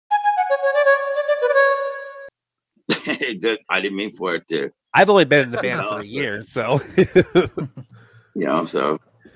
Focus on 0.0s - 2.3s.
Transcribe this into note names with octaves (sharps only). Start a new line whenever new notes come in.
G#5
G#5
F#5
C#5
C#5
D5
C#5
D5
D5
B4
D5
C#5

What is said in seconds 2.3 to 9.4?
Did- I didn't mean for it to. I've only been in the band for a year, so You know, so